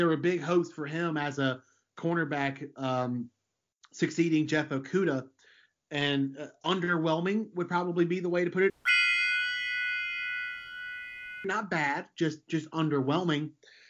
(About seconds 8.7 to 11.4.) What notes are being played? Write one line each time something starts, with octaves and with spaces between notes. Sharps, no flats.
F6 F#6 B6 C7 D#7 F#7